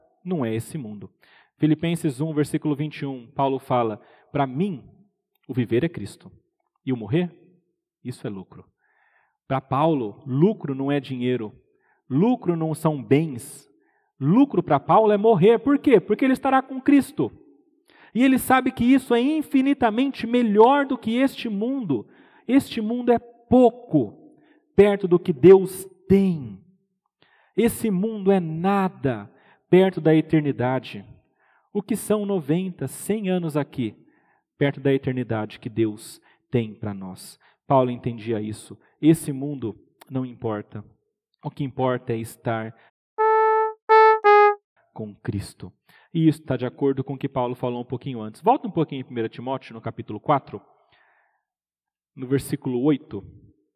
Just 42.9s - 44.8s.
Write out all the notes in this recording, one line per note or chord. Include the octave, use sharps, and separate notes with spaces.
A4
A4
G#4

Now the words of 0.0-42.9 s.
não é esse mundo. Filipenses 1, versículo 21, Paulo fala: Para mim, o viver é Cristo, e o morrer, isso é lucro. Para Paulo, lucro não é dinheiro, lucro não são bens. Lucro para Paulo é morrer. Por quê? Porque ele estará com Cristo. E ele sabe que isso é infinitamente melhor do que este mundo. Este mundo é pouco perto do que Deus tem. Esse mundo é nada perto da eternidade. O que são 90, 100 anos aqui, perto da eternidade que Deus tem para nós? Paulo entendia isso. Esse mundo não importa. O que importa é estar